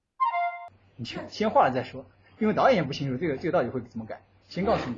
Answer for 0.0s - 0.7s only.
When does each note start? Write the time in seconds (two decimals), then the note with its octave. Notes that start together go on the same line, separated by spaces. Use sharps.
0.19 C6
0.24 A#5
0.30 F5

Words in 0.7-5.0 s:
你先先画了再说。因为导演也不清楚这个这个到底会怎么改，先告诉你。